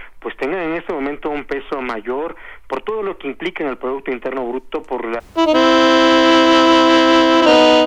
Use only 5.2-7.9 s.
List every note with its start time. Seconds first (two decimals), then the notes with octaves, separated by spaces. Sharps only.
5.37 E4
5.46 D#4
5.54 C4 E4
7.42 E4
7.46 B3 D#4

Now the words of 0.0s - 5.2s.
pues tengan en este momento un peso mayor por todo lo que implica en el Producto Interno Bruto,